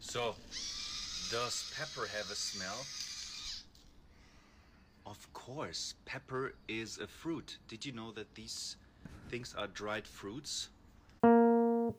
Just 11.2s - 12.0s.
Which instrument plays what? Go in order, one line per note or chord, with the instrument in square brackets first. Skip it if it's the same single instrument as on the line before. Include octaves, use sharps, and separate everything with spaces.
[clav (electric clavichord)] A#3